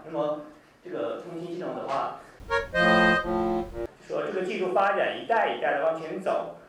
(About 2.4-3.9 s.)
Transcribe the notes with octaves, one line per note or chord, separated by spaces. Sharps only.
A#4 C#5
A2 F3 C5 D#5
A2 F3
A#2